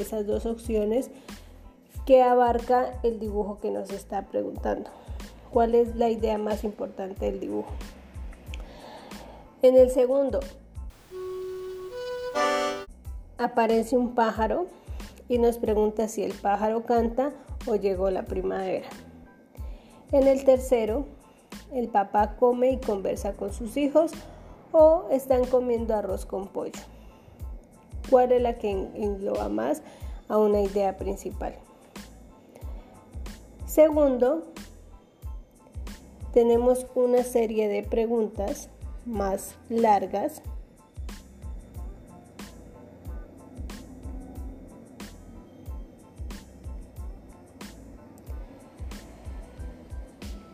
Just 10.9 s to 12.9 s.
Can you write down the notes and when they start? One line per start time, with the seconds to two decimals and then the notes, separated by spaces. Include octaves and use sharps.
11.10 F#4
11.90 B4
12.35 B3 C4 D4 G4 D5